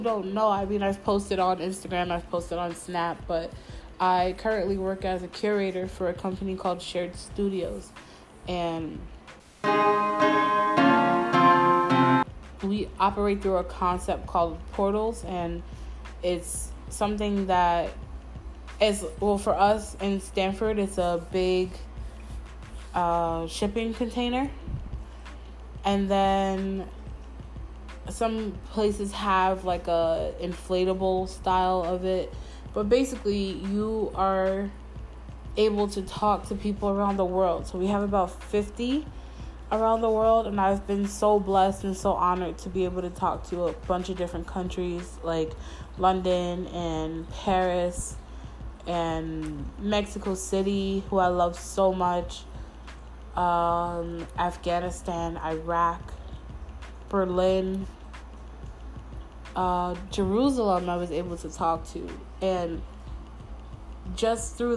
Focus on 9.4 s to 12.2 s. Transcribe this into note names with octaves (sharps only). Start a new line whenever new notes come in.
G#3 D#4 G#4
G#3 D#4 G#4
F3 A#3 C#4 F4
F3 C4 F4
C3 F3 C4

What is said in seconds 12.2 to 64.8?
we operate through a concept called portals, and it's something that is well for us in Stamford. It's a big uh, shipping container, and then some places have like a inflatable style of it but basically you are able to talk to people around the world so we have about 50 around the world and i've been so blessed and so honored to be able to talk to a bunch of different countries like london and paris and mexico city who i love so much um, afghanistan iraq berlin uh, Jerusalem I was able to talk to. And just through